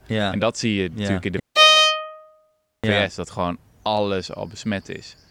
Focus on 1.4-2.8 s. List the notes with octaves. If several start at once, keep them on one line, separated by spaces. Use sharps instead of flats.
D#5